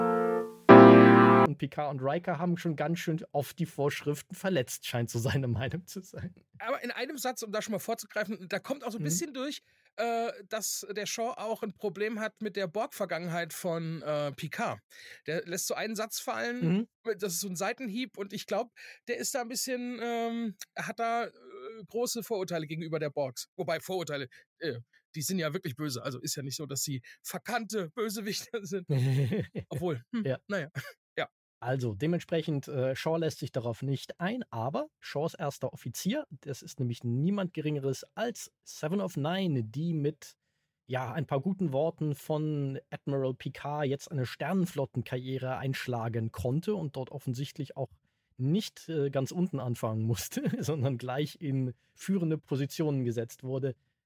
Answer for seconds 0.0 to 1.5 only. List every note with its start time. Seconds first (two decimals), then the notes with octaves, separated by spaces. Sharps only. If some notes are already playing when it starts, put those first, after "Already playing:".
Already playing: F3 A#3 A4
0.69 A#2 G3 C4 E4 G4